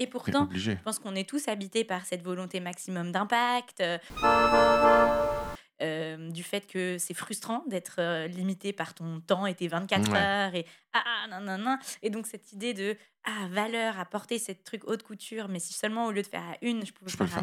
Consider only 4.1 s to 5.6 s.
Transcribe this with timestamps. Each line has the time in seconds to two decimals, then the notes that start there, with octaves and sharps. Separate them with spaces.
4.17 D#6
4.22 A#3 D4 F4 A4 E6
4.51 A#3 D4 F4 A4
4.81 A#3 D4 F4 A4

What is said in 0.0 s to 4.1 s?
Et pourtant, je pense qu'on est tous habités par cette volonté maximum d'impact,